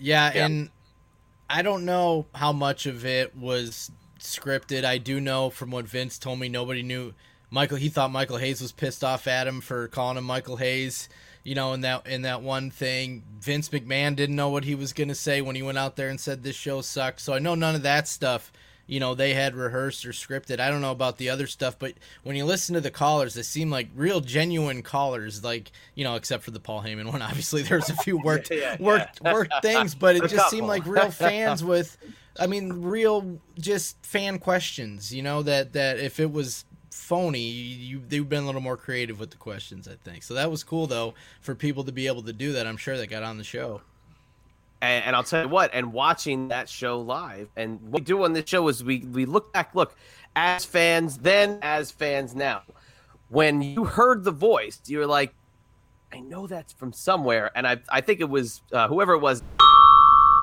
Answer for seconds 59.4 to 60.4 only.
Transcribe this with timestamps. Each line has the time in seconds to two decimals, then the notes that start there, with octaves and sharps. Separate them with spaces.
59.59 C#6 D6 E6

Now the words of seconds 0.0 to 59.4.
Yeah, yeah. and I don't know how much of it was scripted. I do know from what Vince told me, nobody knew Michael. He thought Michael Hayes was pissed off at him for calling him Michael Hayes. You know, in that in that one thing, Vince McMahon didn't know what he was gonna say when he went out there and said this show sucks. So I know none of that stuff you know they had rehearsed or scripted. I don't know about the other stuff, but when you listen to the callers, they seem like real genuine callers. Like you know, except for the Paul Heyman one, obviously there's a few worked yeah, yeah, worked yeah. worked things, but it just seemed like real fans with, I mean, real just fan questions. You know that that if it was phony, you they've been a little more creative with the questions. I think so. That was cool though for people to be able to do that. I'm sure that got on the show. And, and, I'll tell you what, and watching that show live, and what we do on this show is we we look back, look as fans then, as fans now. When you heard the voice, you were like, I know that's from somewhere, and I I think it was uh, whoever it was